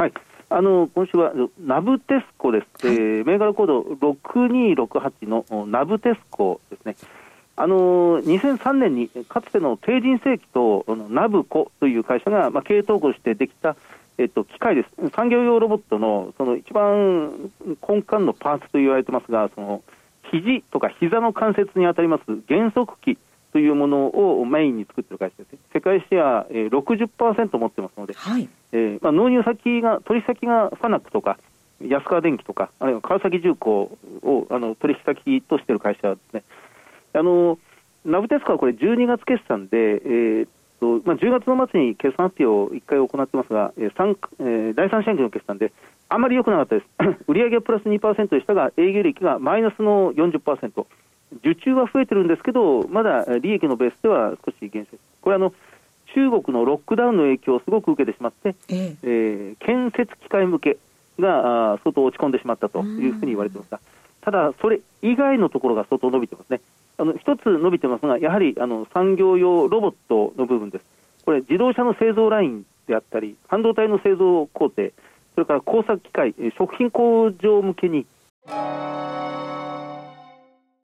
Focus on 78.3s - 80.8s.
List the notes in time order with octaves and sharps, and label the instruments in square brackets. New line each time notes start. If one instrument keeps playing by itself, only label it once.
[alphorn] D3 [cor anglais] F#3 [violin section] C4 F#5 [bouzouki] E4 D#5 G#5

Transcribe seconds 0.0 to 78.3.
はい。あの、今週は、ナブテスコです。はい、えー、銘柄コード6268のナブテスコですね。あの2003年にかつての帝人世紀とナブコという会社が、まあ、経営統合してできた、えっと、機械です。産業用ロボットのその一番根幹のパーツと言われてますが、その肘とか膝の関節に当たります減速器 というものをメインに作っている会社です、世界シェア、えー、60%持ってますので、はいえーまあ、納入先が、取引先がファナックとか、安川電機とか、あるいは川崎重工をあの取引先としている会社ですね。あの ナブテスコはこれ12月決算で、えー とまあ、10月の末に決算発表を1回行ってますが、えーえー、第3四半期の決算で、あまり良くなかったです。売上はプラス2%でしたが、営業利益がマイナスの40%。受注は増えてるんですけど、まだ利益のベースでは少し減少これあの、中国のロックダウンの影響をすごく受けてしまって、えええー、建設機械向けが相当落ち込んでしまったというふうに言われていますが、ただ、それ以外のところが相当伸びてますね。あの一つ伸びてますが、やはりあの産業用ロボットの部分です。これ、自動車の製造ラインであったり、半導体の製造工程、それから工作機械、食品工場向けに、